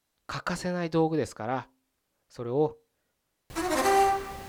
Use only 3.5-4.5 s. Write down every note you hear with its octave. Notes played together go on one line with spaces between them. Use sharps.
E4
F#4
D#4
C4
G4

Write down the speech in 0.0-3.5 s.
欠かせない道具ですから、それを